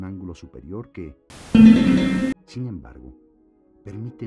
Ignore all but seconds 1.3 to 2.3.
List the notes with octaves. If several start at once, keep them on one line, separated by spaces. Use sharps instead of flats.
A3
B3
C4
F#3
C4